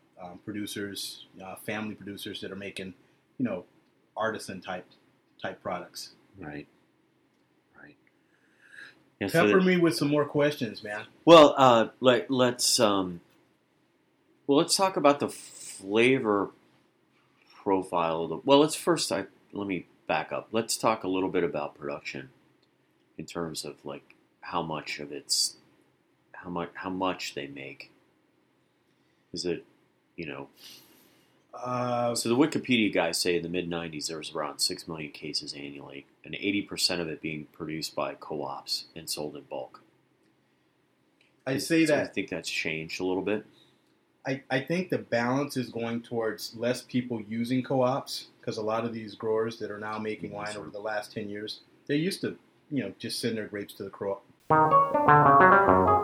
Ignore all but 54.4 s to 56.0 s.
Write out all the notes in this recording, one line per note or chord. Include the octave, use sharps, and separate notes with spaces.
D#3
C#5
D4
D3
C#3
F#3
G3
F#2
G#4